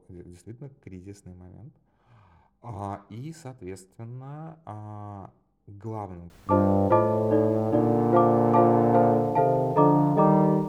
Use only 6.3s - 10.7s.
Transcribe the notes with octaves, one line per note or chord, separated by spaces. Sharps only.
G2 F4 C5 D#5 A5 D6
A2 F4 C5 D#5 A5 D6
D#4 A4 D5
A#2 D3 D#4 A4 D5
F4 C5 F5 A5 D6
F4 C5 F5 A5 D6
A4 C5 F5 A5
C3 D#3 A4 C5 F5 A5
D3 F3 A4 D#5 A#5 D6
D#3 G3 A4 D#5 A#5 D6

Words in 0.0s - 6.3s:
действительно кризисный момент. А, и, соответственно, а, главным